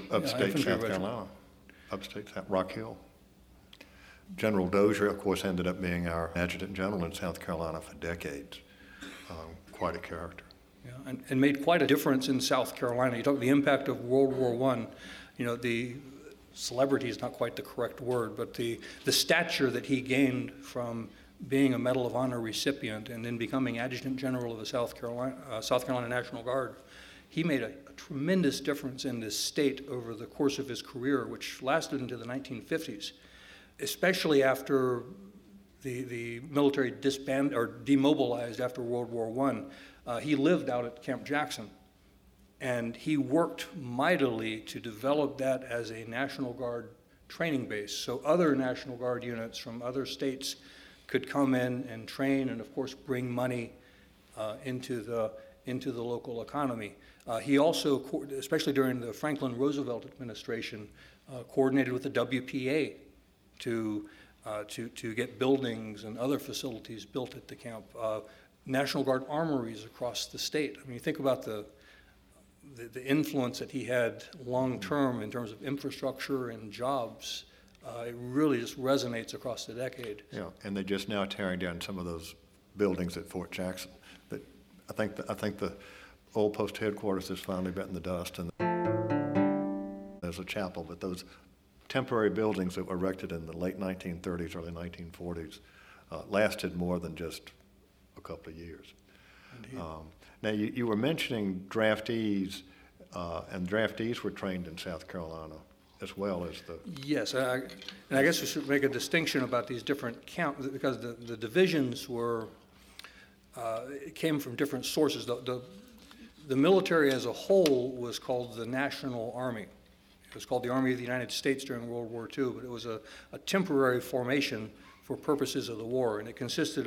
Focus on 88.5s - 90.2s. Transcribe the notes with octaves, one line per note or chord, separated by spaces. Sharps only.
F3 A3
A2
D3
D3 G3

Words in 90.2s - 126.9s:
there's a chapel. But those temporary buildings that were erected in the late 1930s, early 1940s, uh, lasted more than just a couple of years. Um, now, you, you were mentioning draftees, uh, and draftees were trained in South Carolina as well as the. Yes, I, and I guess we should make a distinction about these different count because the, the divisions were uh, came from different sources. The, the, the military as a whole was called the National Army. It was called the Army of the United States during World War II, but it was a, a temporary formation for purposes of the war, and it consisted